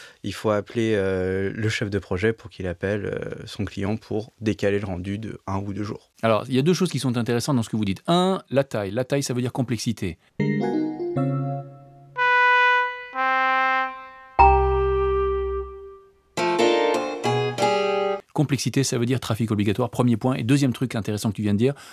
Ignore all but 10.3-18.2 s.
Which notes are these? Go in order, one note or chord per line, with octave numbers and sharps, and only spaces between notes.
D3 G3 G#3 A#4 A#6 C7
B3 F4 F#4 A#4 F#5 G#5
D#4
F4
C#3 C4 C#5 F5 E6
B4
C4
C2 G4 G5 A#5
F3 A3
D4 D#4 F4 A4 A#4
D2 C5
B2 G#4
G3 G4 G#4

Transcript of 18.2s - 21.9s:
Complexité, ça veut dire trafic obligatoire, premier point. Et deuxième truc intéressant que tu viens de dire,